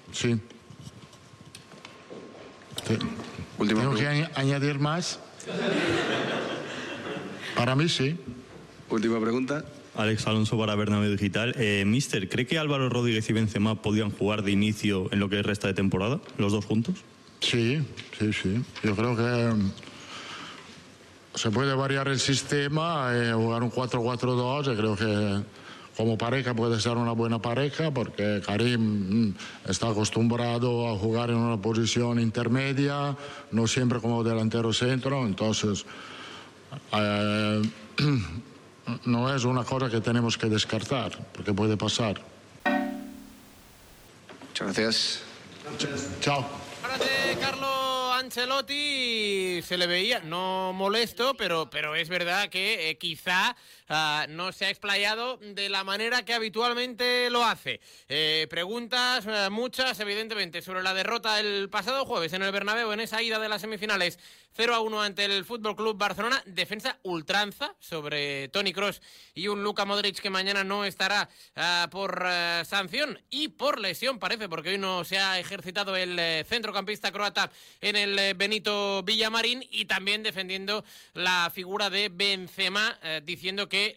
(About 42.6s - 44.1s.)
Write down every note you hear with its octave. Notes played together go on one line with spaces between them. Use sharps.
G#3 B3 C#4 F4 D5 F#5